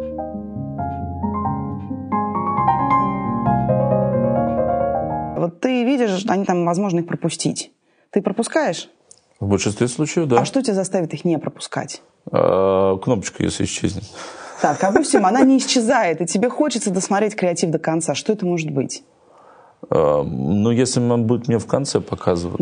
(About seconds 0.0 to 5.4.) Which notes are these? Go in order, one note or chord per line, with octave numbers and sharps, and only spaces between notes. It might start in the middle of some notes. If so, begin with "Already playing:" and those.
Already playing: D#2 C5
D#4
D#5 G5
G#3
C#3
F2 F5 G#5
F2
G#3 A#5
C6
C#3 G5 A#5
G2
C4
G#3 G#5 C6
F3 A#5 C#6
C#6
C2 G#5 C6
G5 A#5
C#4 G#5 C6
G#5 C6
G3
A#2
C2 F5 G#5
C2 C5 D#5
C#5
G3 C5 D#5
C#5
A#2 C5
C#5
D#2 C#5 F5
C#5
D#2 C5 D#5
C#5 F5
A#3 C#5 F5
D#5 G5
D#3
F5 G#5